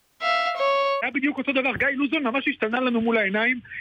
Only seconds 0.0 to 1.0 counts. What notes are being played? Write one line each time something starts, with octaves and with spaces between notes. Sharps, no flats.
E5 F5
C#5